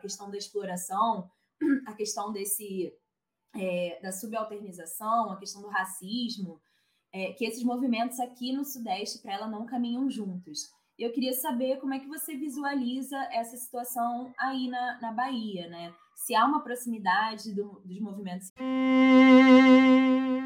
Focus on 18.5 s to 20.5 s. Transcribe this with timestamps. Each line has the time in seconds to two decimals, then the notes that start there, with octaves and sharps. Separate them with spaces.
18.61 C4